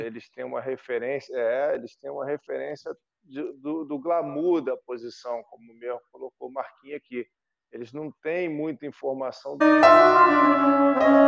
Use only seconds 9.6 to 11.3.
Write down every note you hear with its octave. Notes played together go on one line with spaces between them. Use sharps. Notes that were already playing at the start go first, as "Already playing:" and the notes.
Already playing: D#4 D5 D#5
F4 E5
F#4
F4
D4
C#4
D4
C#4
C4
C#4 D#5